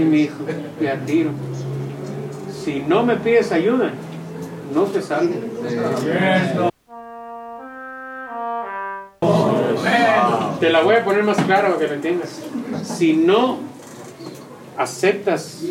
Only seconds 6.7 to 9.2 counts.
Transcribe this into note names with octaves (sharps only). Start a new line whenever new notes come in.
A#3
C4
A#3
G3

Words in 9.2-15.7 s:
Te la voy a poner más clara para que la entiendas. Si no aceptas,